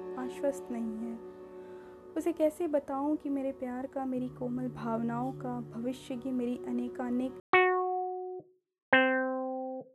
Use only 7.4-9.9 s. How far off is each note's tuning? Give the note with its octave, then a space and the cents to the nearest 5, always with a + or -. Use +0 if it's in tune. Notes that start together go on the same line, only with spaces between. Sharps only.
F#4 -10
C4 -10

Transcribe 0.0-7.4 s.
आश्वस्त नहीं है। उसे कैसे बताऊँ कि मेरे प्यार का, मेरी कोमल भावनाओं का, भविष्य की मेरी अनेकानेक